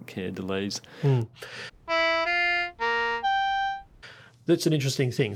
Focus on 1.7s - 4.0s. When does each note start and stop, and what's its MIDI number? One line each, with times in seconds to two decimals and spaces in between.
1.89 2.22 64
2.26 2.64 65
2.81 3.16 58
3.24 3.77 79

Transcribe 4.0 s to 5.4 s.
That's an interesting thing.